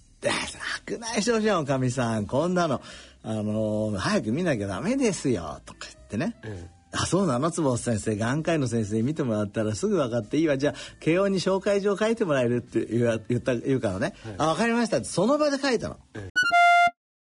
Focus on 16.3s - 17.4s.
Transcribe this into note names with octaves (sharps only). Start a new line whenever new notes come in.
F#6
F6
F5